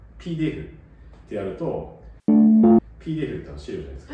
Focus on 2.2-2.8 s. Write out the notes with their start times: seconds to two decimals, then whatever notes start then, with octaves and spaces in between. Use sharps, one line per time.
2.28 A3 D4
2.63 A3 F4